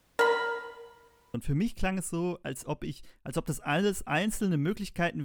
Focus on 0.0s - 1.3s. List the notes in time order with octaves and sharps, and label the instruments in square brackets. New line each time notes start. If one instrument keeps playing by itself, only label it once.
[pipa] A#4 B5